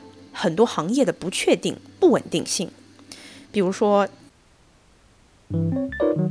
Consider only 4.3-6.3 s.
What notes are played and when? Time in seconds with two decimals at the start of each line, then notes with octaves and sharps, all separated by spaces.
5.50 G2 E3
5.72 C4 C#5
5.89 C#2 A6
6.00 D#4 F4 A#4 B4 C#5 D5
6.16 D#3 F#3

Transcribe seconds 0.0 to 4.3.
很多行业的不确定、不稳定性，比如说